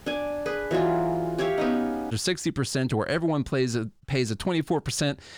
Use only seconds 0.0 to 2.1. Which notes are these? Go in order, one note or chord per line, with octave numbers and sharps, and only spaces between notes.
D4 G#5
G#4 B4
E3 F#3 G#3 F4
G4 C#5 E5 F5
B3 C#4 D#4